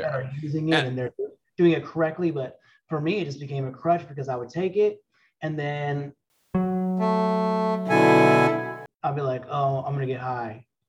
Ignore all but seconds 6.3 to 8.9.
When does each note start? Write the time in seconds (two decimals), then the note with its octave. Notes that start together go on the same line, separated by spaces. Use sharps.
6.55 F#3
6.99 A3
7.89 B2 D3 E4 A4 G#5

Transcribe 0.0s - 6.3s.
That are using it and they're doing it correctly, but for me, it just became a crutch because I would take it and then